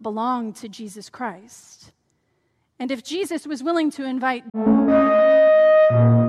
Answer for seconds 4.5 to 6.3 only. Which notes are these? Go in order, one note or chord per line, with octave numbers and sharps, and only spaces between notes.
A3
C#4
D#5
A#2